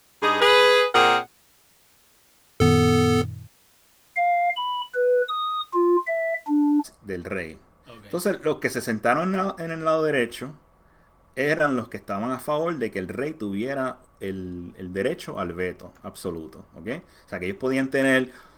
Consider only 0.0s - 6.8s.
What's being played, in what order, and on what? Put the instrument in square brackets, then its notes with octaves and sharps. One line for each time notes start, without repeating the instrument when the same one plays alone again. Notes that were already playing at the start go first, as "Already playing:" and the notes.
[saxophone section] G2 D#4 G#4
G#4 B4
A#2 C4 G#4 A#4 F#5
[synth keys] F#2 A#2 D#3 [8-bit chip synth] B3 A4
[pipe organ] F5
B5
B4
D#6
F4
E5
D4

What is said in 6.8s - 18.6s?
del rey. Entonces, los que se sentaron en, la- en el lado derecho eran los que estaban a favor de que el rey tuviera el, el derecho al veto absoluto. ¿ok? O sea, que ellos podían tener